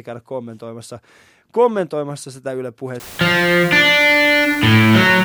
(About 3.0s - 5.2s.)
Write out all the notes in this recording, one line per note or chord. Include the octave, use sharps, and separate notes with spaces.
F3
D4
A2
F#3